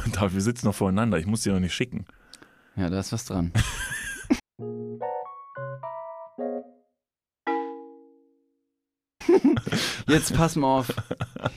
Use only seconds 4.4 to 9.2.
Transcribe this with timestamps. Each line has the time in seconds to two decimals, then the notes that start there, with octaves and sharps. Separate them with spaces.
4.59 A#2 A#3 G#4
5.01 B4 C5 D5 F#5 A5 A#5
5.25 C#6
5.55 C3 C#5 C6 F#6
5.83 E5 A#5 B5 D6
6.38 B3 G#4 C5 C#5 D#5 F5
7.47 C#4 E4 A#4 G#5